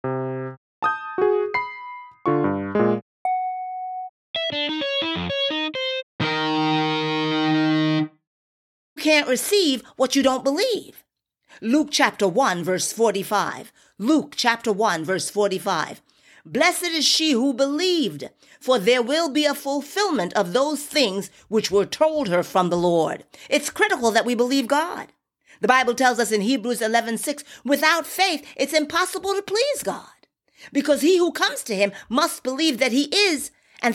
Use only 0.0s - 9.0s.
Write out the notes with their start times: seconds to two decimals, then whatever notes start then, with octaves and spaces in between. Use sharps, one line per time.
0.04 C3
0.82 A5 D#6 G6
1.18 F#4 G#4
1.54 B5 C7
2.26 D3 F4 C#6
2.44 G2
2.75 A#2 G#3
3.25 F#5
4.36 E5
4.52 D4
4.69 D#4
4.81 C#5
5.02 E4
5.15 F2
5.30 C#5
5.50 D#4
5.75 C5
6.21 D#3 A#4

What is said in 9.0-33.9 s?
can't receive what you don't believe. Luke chapter 1 verse 45. Luke chapter 1 verse 45. Blessed is she who believed, for there will be a fulfillment of those things which were told her from the Lord. It's critical that we believe God. The Bible tells us in Hebrews 11:6, without faith it's impossible to please God. Because he who comes to him must believe that he is and